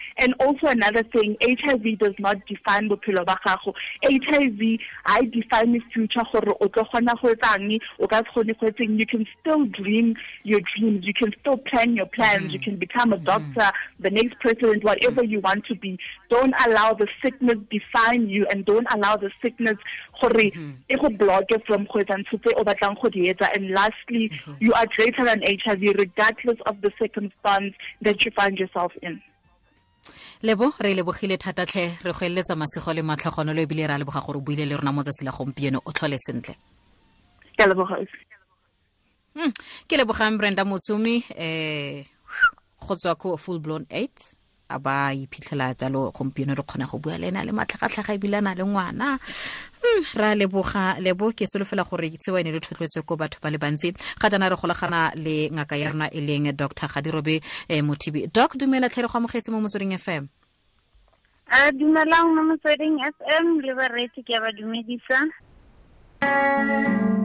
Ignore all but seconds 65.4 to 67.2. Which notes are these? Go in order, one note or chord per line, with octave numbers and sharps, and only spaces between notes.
B3 C#4 G4
A3
A#2 G3 A3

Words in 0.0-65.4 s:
And also another thing, HIV does not define bophelo ba gago. HIV I define the future gore o tlo gona go etsang, o ka se go etseng. You can still dream your dreams. You can still plan your plans. Mm. You can become a doctor, mm. the next president, whatever you want to be. Don't allow the sickness define you and don't allow the sickness gore mm. e go block from go etsa ntho tse o batlang go di etsa. And lastly, mm you are greater than HIV regardless of the circumstance that you find yourself in. lebo re lebogile thatatlhe re go eletsa masego le matlhogonolo ebile re a leboga gore o buile le rona mo tsatsi la gompieno o tlhole sentle hmm, ke lebogang brenda motsumi um go tswa ko full blown aids a ba iphitlhela jalo gompieno re kgona go bua le ena le matlhagatlhaga ebile a na le ngwana. Hmm, ra leboga lebo ke solofela gore tseo ene le tlhotlhwetse ko batho ba le bantsi. Ga jaana re golagana le ngaka ya rona e leng dr gadirobe eh, mothibi. Doc dumela tlhere go amogetse mo motsweding fm a dumelang mo motsweding fm le bareti ke a ba dumedisa.